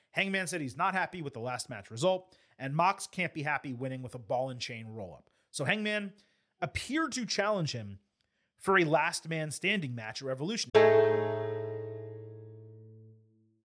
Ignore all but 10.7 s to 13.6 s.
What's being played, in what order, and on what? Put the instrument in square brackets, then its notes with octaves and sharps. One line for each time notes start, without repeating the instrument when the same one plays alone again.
[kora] A2 A3 D#4 G#4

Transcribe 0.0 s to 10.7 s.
Hangman said he's not happy with the last match result, and Mox can't be happy winning with a ball and chain roll up. So Hangman appeared to challenge him for a last man standing match at Revolution.